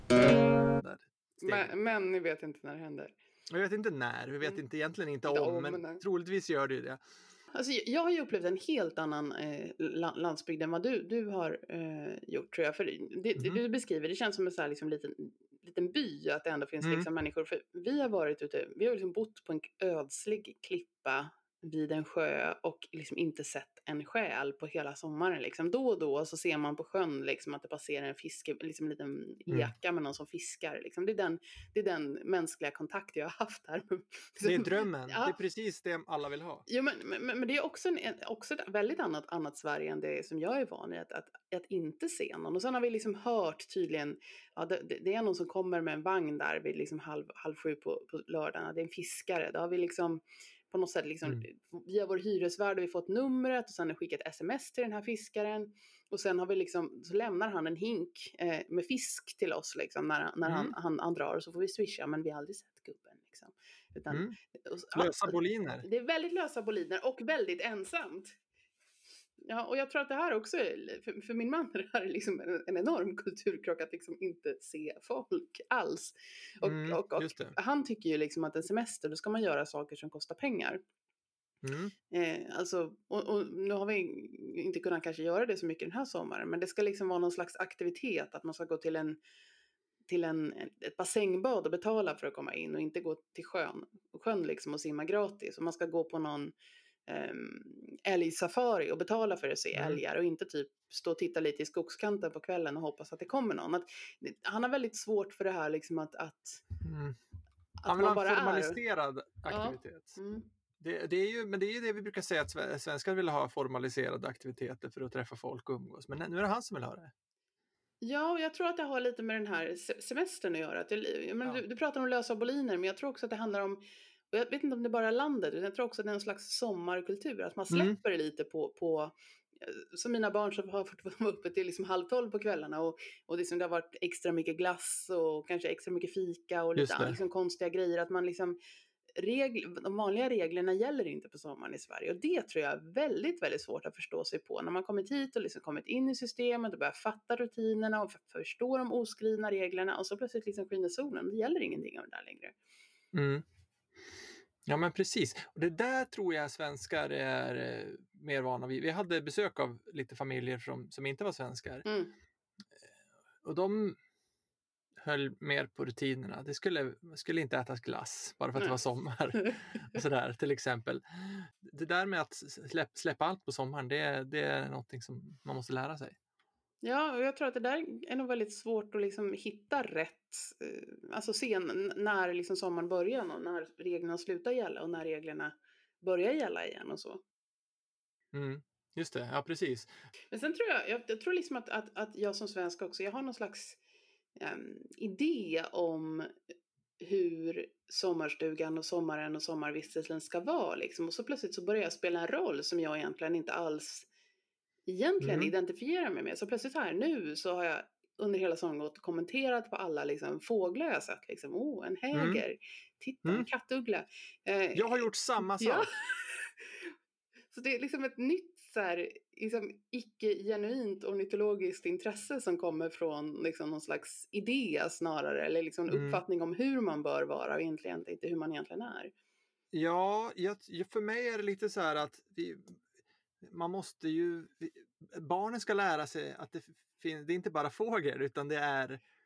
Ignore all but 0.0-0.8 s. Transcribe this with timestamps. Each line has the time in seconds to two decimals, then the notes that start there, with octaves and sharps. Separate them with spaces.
0.10 B2
0.16 G3
0.22 C#3
0.28 A#3